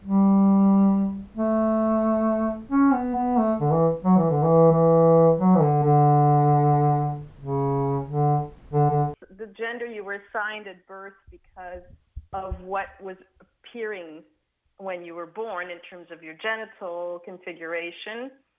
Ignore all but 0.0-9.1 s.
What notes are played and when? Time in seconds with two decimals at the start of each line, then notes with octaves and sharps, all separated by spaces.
0.03 G3
1.37 A3
2.71 C#4
2.93 B3
3.15 B3
3.37 A3
3.60 D3
3.71 E3
4.04 F#3
4.17 E3
4.30 D3
4.43 E3
4.72 E3
5.39 F#3
5.55 E3
5.61 D3
5.83 D3
7.39 C#3
8.06 D3
8.73 D3
8.90 D3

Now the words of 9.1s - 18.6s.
the gender you were assigned at birth because of what was appearing when you were born in terms of your genital configuration,